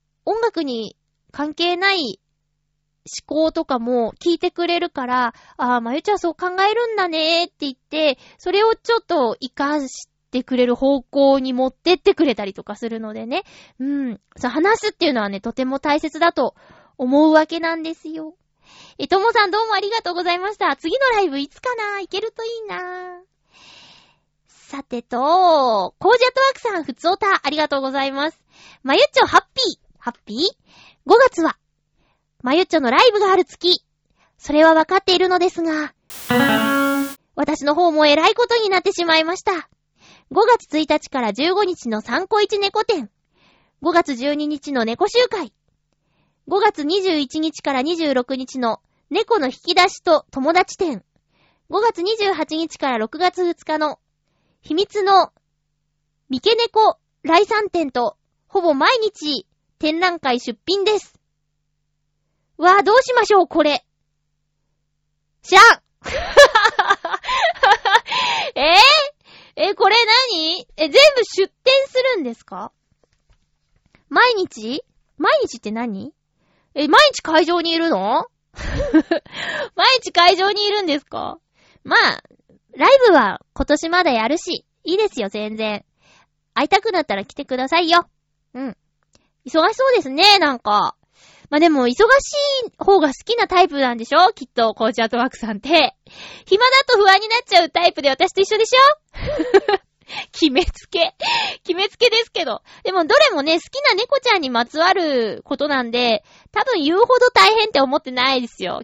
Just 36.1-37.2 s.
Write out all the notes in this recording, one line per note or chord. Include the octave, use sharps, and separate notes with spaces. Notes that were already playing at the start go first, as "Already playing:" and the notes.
B3
C#4
A3
C#4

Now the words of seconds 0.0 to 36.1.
音楽に関係ない思考とかも聞いてくれるから、ああ、まゆちゃんそう考えるんだねって言って、それをちょっと活かしてくれる方向に持ってってくれたりとかするのでね。うん。そう、話すっていうのはね、とても大切だと思うわけなんですよ。え、ともさんどうもありがとうございました。次のライブいつかな？行けるといいなさてと、コージアットワークさん、ふつおた、ありがとうございます。まゆっちょ、ハッピー。ハッピー ?5 月は、まゆっちょのライブがある月。それはわかっているのですが、